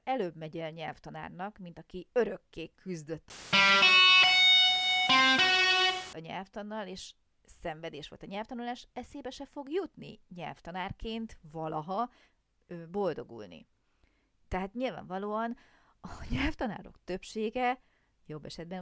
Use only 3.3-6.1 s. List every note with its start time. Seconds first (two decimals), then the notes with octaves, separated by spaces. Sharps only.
3.53 G3
3.82 F#4
4.24 F#5
5.10 C4
5.39 F#4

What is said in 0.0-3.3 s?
előbb megy el nyelvtanárnak, mint aki örökké küzdött